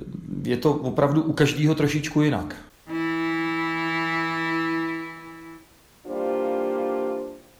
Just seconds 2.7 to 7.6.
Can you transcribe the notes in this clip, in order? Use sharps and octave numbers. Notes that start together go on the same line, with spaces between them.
E3 E4
E3 G3 A#3 D4 F4 C5